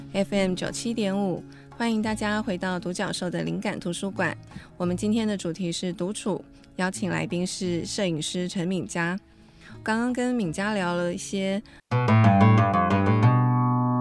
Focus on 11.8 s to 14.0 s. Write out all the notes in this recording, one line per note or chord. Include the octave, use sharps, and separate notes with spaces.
B2
A2
G2
A2
G2
F2
G2
A2
B2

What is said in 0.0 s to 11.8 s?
FM 九七点五，欢迎大家回到独角兽的灵感图书馆。我们今天的主题是独处，邀请来宾是摄影师陈敏佳。刚刚跟敏佳聊了一些